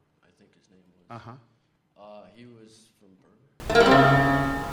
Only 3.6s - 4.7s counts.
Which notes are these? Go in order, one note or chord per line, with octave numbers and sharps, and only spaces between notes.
A3
A#3
G3
C4
C#3